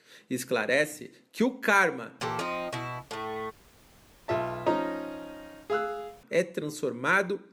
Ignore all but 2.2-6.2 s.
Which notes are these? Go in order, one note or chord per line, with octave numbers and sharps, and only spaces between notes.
A#2 E3 G4 A4
F3 C4 D#4
B2 E4
A2 A3
B1 F4 E5 A5
F3 C#4 D#4 D#5 A#5
G#4 F5 E6 F#6